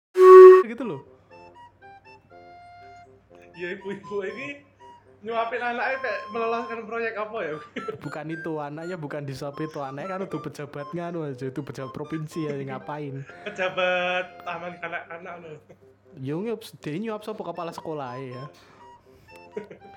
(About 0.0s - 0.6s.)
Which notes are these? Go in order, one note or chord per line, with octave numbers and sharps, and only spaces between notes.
F#4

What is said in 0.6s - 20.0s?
gitu loh. Ya ibu-ibu ini nyuapin anaknya kayak meloloskan proyek apa ya? bukan itu anaknya bukan disuapin itu anaknya kan itu pejabat nganu aja itu pejabat provinsi ya ngapain Pejabat taman kanak-kanak loh. ya nyuap dia nyuap sama kepala sekolah ya